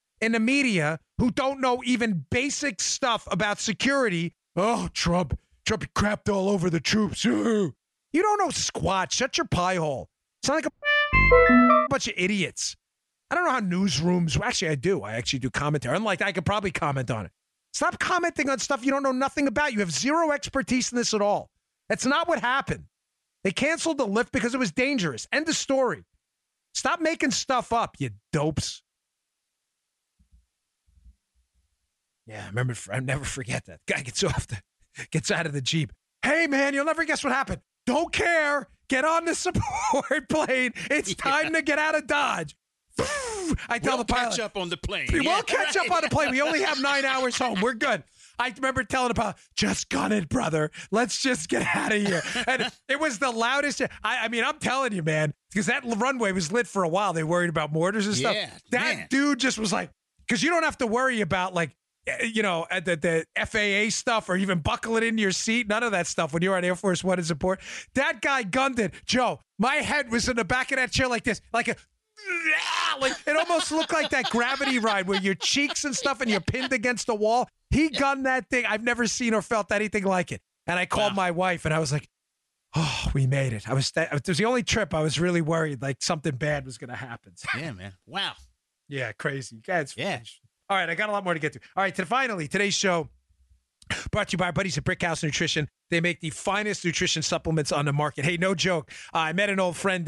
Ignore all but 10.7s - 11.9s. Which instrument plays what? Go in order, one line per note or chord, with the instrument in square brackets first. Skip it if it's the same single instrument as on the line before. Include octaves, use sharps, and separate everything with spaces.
[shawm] D5
[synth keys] G1 E7 [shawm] C6
[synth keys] B4 [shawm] E5
[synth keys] B3 A6
D#5 C#6 D6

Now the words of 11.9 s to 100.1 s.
bunch of idiots. I don't know how newsrooms. Actually, I do. I actually do commentary. Unlike I could probably comment on it. Stop commenting on stuff you don't know nothing about. You have zero expertise in this at all. That's not what happened. They canceled the lift because it was dangerous. End of story. Stop making stuff up, you dopes. Yeah, I remember. I never forget that guy gets off the gets out of the jeep. Hey man, you'll never guess what happened. Don't care. Get on the support plane. It's time to get out of Dodge. I tell we'll the pilot. catch up on the plane. We'll yeah, catch right. up on the plane. We only have nine hours home. We're good. I remember telling the pilot, just gun it, brother. Let's just get out of here. And it was the loudest. I, I mean, I'm telling you, man, because that runway was lit for a while. They worried about mortars and stuff. Yeah, that man. dude just was like, because you don't have to worry about like eh, you know, the, the FAA stuff or even buckle it into your seat. None of that stuff when you're on Air Force One in support. That guy gunned it. Joe, my head was in the back of that chair like this, like a. Like it almost looked like that gravity ride where your cheeks and stuff and you're pinned against the wall. He gunned that thing. I've never seen or felt anything like it. And I called wow. my wife and I was like, "Oh, we made it." I was th- it was the only trip I was really worried like something bad was going to happen. yeah, man. Wow. Yeah, crazy. Yeah, yeah. All right, I got a lot more to get to. All right, to finally, today's show brought to you by our buddies at Brickhouse Nutrition. They make the finest nutrition supplements on the market. Hey, no joke. Uh, I met an old friend